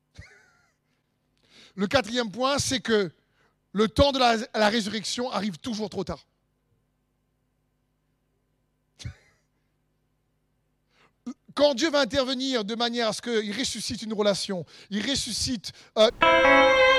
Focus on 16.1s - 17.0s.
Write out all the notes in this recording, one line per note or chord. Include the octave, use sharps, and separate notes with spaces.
E4 C5
C#4